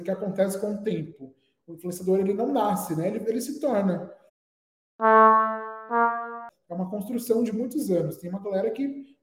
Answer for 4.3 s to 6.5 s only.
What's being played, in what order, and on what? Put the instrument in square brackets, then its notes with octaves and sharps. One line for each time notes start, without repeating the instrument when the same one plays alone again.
[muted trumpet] A3
A#3